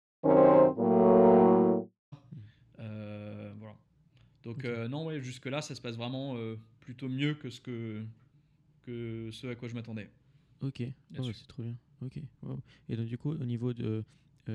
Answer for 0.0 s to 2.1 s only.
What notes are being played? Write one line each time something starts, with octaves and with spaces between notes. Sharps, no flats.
F#2 C3 D#3 C4 C#4 C5
A2 F#3 A#3